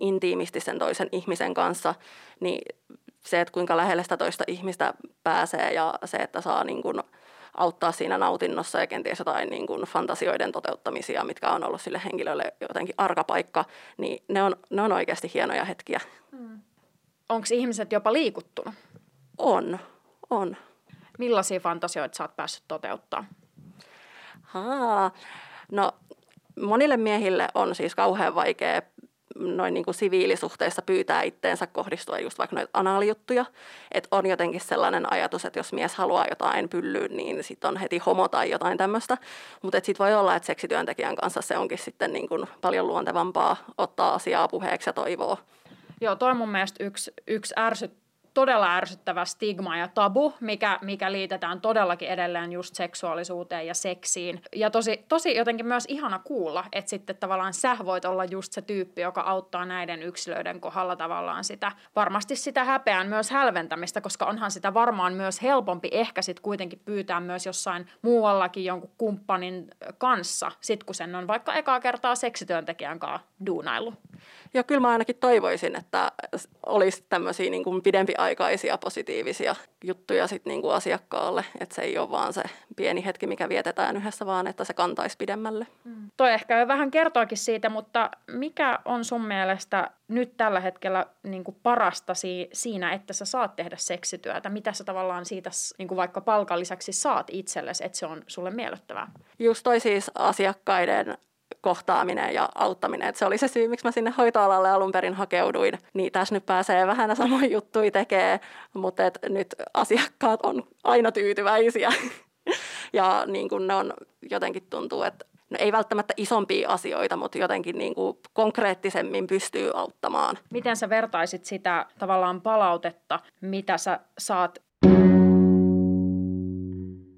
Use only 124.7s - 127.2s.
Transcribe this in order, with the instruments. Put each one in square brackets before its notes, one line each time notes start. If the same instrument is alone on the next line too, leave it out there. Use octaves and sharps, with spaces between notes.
[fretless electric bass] F#2 F#3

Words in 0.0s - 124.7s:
intiimisti sen toisen ihmisen kanssa, niin se, että kuinka lähelle sitä toista ihmistä pääsee ja se, että saa niin kuin auttaa siinä nautinnossa ja kenties jotain niin kuin fantasioiden toteuttamisia, mitkä on ollut sille henkilölle jotenkin arkapaikka, niin ne on, ne on oikeasti hienoja hetkiä. Mm. Onko ihmiset jopa liikuttunut? On, on. Millaisia fantasioita sä oot päässyt toteuttaa? Haa. No monille miehille on siis kauhean vaikea noin niin kuin siviilisuhteissa pyytää itteensä kohdistua just vaikka noita anaalijuttuja. Että on jotenkin sellainen ajatus, että jos mies haluaa jotain pyllyyn, niin sitten on heti homo tai jotain tämmöistä. Mutta sitten voi olla, että seksityöntekijän kanssa se onkin sitten niin kuin paljon luontevampaa ottaa asiaa puheeksi ja toivoa. Joo, toi on mun mielestä yksi, yksi ärsyt, todella ärsyttävä stigma ja tabu, mikä, mikä liitetään todellakin edelleen just seksuaalisuuteen ja seksiin. Ja tosi, tosi jotenkin myös ihana kuulla, että sitten tavallaan sä voit olla just se tyyppi, joka auttaa näiden yksilöiden kohdalla tavallaan sitä, varmasti sitä häpeän myös hälventämistä, koska onhan sitä varmaan myös helpompi ehkä sitten kuitenkin pyytää myös jossain muuallakin jonkun kumppanin kanssa, sit kun sen on vaikka ekaa kertaa seksityöntekijän kanssa duunailu. Ja kyllä mä ainakin toivoisin, että olisi tämmöisiä niin kuin pidempiaikaisia positiivisia juttuja sit niin kuin asiakkaalle, että se ei ole vaan se pieni hetki, mikä vietetään yhdessä, vaan että se kantaisi pidemmälle. Mm. Toi ehkä jo vähän kertoakin siitä, mutta mikä on sun mielestä nyt tällä hetkellä niin kuin parasta si- siinä, että sä saat tehdä seksityötä? Mitä sä tavallaan siitä niin kuin vaikka palkan lisäksi saat itsellesi, että se on sulle miellyttävää? Just toi siis asiakkaiden kohtaaminen ja auttaminen. Et se oli se syy, miksi mä sinne hoitoalalle alun perin hakeuduin. Niin tässä nyt pääsee vähän samoin juttuja tekee, mutta et nyt asiakkaat on aina tyytyväisiä. ja niin kun ne on jotenkin tuntuu, että no ei välttämättä isompia asioita, mutta jotenkin niin kuin konkreettisemmin pystyy auttamaan. Miten sä vertaisit sitä tavallaan palautetta, mitä sä saat